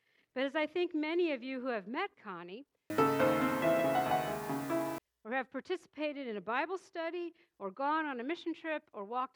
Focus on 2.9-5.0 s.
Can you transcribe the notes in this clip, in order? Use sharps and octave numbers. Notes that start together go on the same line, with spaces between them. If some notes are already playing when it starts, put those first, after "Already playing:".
Already playing: G#2
C#3 A4
D#2 C5
C4
E3 E5
C#3 E5
F#5
D#2
F#5
G#3
C#3
E4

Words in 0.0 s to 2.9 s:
But as I think many of you who have met Connie,